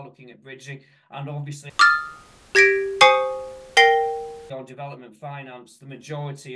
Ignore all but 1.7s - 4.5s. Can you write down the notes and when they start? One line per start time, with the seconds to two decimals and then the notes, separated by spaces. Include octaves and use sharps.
1.79 D6 D#6 F6 A6
2.55 G4 G#6 A#6 B6 D7
3.01 C5 G#5 C#6 D#6 C7 C#7
3.77 A#4 G5 A#6 C7 G7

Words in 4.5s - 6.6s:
on development finance, the majority